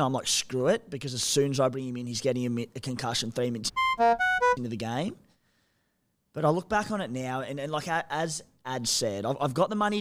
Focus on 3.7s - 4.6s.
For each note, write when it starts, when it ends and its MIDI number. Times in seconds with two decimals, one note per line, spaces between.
3.77 3.93 84
3.99 4.12 58
4.20 4.38 78
4.41 4.52 71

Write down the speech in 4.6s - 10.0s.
into the game. But I look back on it now, and, and like as Ad said, I've, I've got the money